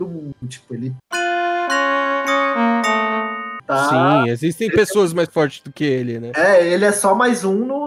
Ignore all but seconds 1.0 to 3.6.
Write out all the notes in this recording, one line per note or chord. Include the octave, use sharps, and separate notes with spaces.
F4 C6 F#6 A6 D#7 F#7
C#4 C6 F#6 A#6 F7
C#4 D#6 A#6 C#7
A#3
A3 D#6 A#6 C#7 F7